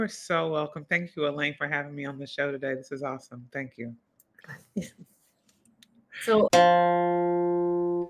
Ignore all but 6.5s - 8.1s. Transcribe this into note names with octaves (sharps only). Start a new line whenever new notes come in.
F3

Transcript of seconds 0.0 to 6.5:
are so welcome. Thank you, Elaine, for having me on the show today. This is awesome. Thank you. So,